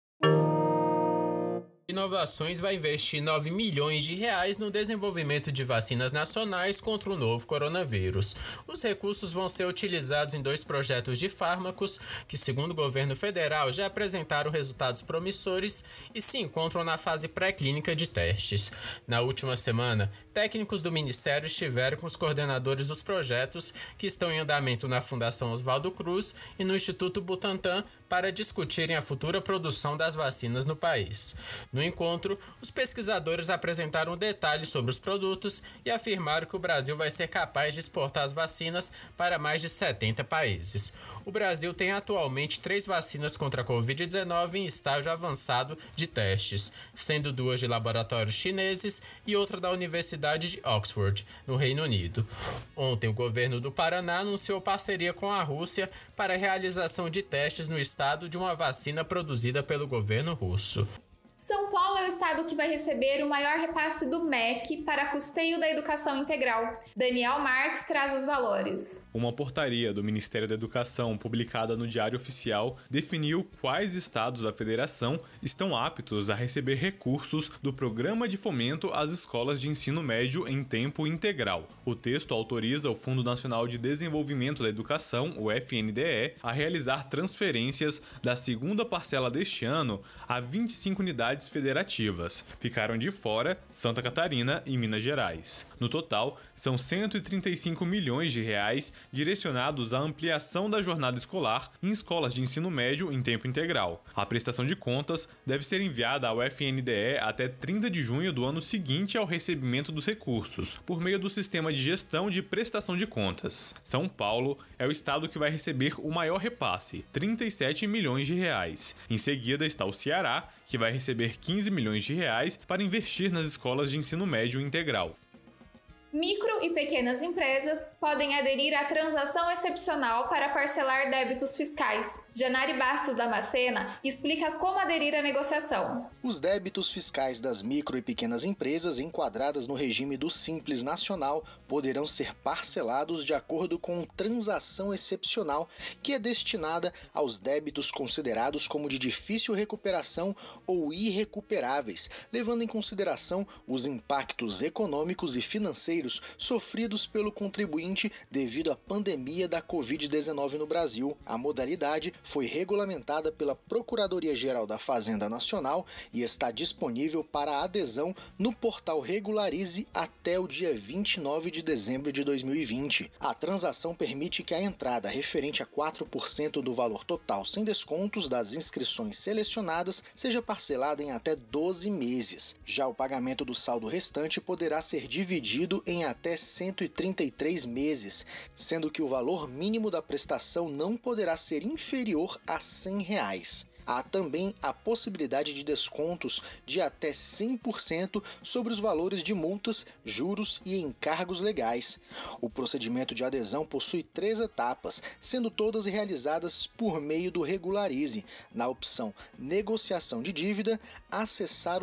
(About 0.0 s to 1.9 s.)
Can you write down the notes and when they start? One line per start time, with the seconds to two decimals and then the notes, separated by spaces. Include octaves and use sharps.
0.23 A#2 D#3 F3 D#4 G4 A#4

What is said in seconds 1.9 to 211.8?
e Inovações vai investir 9 milhões de reais no desenvolvimento de vacinas nacionais contra o novo coronavírus. Os recursos vão ser utilizados em dois projetos de fármacos que, segundo o governo federal, já apresentaram resultados promissores e se encontram na fase pré-clínica de testes. Na última semana, técnicos do Ministério estiveram com os coordenadores dos projetos que estão em andamento na Fundação Oswaldo Cruz e no Instituto Butantan para discutirem a futura produção das vacinas no país. No encontro, os pesquisadores apresentaram detalhes sobre os produtos e afirmaram que o Brasil vai ser capaz de exportar as vacinas para mais de 70 países. O Brasil tem atualmente três vacinas contra a Covid-19 em estágio avançado de testes, sendo duas de laboratórios chineses e outra da Universidade de Oxford, no Reino Unido. Ontem, o governo do Paraná anunciou parceria com a Rússia para a realização de testes no estado de uma vacina produzida pelo governo russo. São Paulo é o estado que vai receber o maior repasse do MEC para custeio da educação integral. Daniel Marques traz os valores. Uma portaria do Ministério da Educação, publicada no Diário Oficial, definiu quais estados da federação estão aptos a receber recursos do Programa de Fomento às Escolas de Ensino Médio em Tempo Integral. O texto autoriza o Fundo Nacional de Desenvolvimento da Educação, o FNDE, a realizar transferências da segunda parcela deste ano a 25 unidades federativas. Ficaram de fora Santa Catarina e Minas Gerais. No total, são 135 milhões de reais direcionados à ampliação da jornada escolar em escolas de ensino médio em tempo integral. A prestação de contas deve ser enviada ao FNDE até 30 de junho do ano seguinte ao recebimento dos recursos, por meio do sistema de gestão de prestação de contas. São Paulo é o estado que vai receber o maior repasse, 37 milhões de reais. Em seguida está o Ceará, que vai receber receber 15 milhões de reais para investir nas escolas de ensino médio integral. Micro e pequenas empresas podem aderir à transação excepcional para parcelar débitos fiscais. Janari Bastos Damascena explica como aderir à negociação. Os débitos fiscais das micro e pequenas empresas enquadradas no regime do Simples Nacional poderão ser parcelados de acordo com transação excepcional, que é destinada aos débitos considerados como de difícil recuperação ou irrecuperáveis, levando em consideração os impactos econômicos e financeiros financeiros sofridos pelo contribuinte devido à pandemia da Covid-19 no Brasil. A modalidade foi regulamentada pela Procuradoria-Geral da Fazenda Nacional e está disponível para adesão no portal Regularize até o dia 29 de dezembro de 2020. A transação permite que a entrada referente a 4% do valor total sem descontos das inscrições selecionadas seja parcelada em até 12 meses. Já o pagamento do saldo restante poderá ser dividido em até 133 meses, sendo que o valor mínimo da prestação não poderá ser inferior a 100 reais. Há também a possibilidade de descontos de até 100% sobre os valores de multas, juros e encargos legais. O procedimento de adesão possui três etapas, sendo todas realizadas por meio do Regularize, na opção Negociação de Dívida, acessar